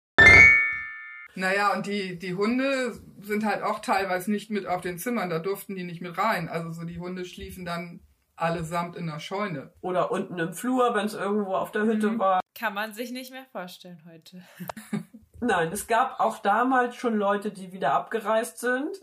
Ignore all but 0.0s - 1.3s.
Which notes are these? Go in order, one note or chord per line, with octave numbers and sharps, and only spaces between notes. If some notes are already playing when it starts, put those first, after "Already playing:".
A6
C7
C#7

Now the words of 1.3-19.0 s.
Naja, und die, die Hunde sind halt auch teilweise nicht mit auf den Zimmern, da durften die nicht mit rein. Also so die Hunde schliefen dann allesamt in der Scheune. Oder unten im Flur, wenn es irgendwo auf der Hütte mhm. war. Kann man sich nicht mehr vorstellen heute. Nein, es gab auch damals schon Leute, die wieder abgereist sind.